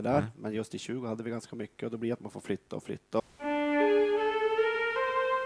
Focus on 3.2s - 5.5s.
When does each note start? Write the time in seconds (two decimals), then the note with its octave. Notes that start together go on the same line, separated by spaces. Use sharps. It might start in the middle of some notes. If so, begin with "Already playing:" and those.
3.42 D4
3.80 G#4
4.19 A4
4.57 A#4
4.96 C5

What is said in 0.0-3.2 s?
där, Mm. men just i 20 hade vi ganska mycket och då blir det att man får flytta och flytta.